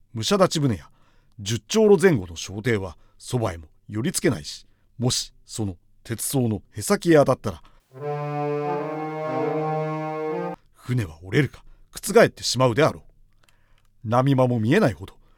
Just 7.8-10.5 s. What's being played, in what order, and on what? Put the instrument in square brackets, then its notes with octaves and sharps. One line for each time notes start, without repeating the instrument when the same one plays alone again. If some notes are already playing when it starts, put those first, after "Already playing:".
[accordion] C3
D3
F3
D#3
C3
D3
D#3
F3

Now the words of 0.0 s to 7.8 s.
武者立ち船や十丁路前後の小艇はそばへも寄りつけないしもしその鉄層のへさきへ当たったら